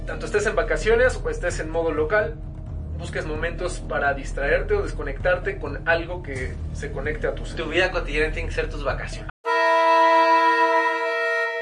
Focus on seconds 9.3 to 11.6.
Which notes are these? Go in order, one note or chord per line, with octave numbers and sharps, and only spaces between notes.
E4 A#4 E5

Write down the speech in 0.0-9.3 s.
Tanto estés en vacaciones o estés en modo local, busques momentos para distraerte o desconectarte con algo que se conecte a tu Tu vida cotidiana tiene que ser tus vacaciones.